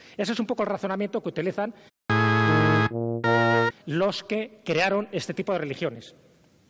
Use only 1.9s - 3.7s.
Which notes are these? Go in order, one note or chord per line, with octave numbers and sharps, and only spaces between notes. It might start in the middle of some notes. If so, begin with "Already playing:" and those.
A2 G#4
D#3
A#2
A#2 A#4